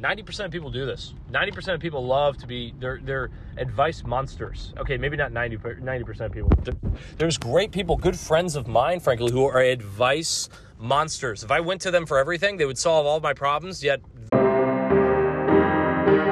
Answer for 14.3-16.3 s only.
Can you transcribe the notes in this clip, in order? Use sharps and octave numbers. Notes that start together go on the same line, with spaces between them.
C2 C3 G3 C4
D#2 D#3 G3
F2 D#3 G3 D#4 G4
D#3 G3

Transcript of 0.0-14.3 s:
90% of people do this. 90% of people love to be, they're, they're advice monsters. Okay, maybe not 90, 90% of people. There's great people, good friends of mine, frankly, who are advice monsters. If I went to them for everything, they would solve all my problems, yet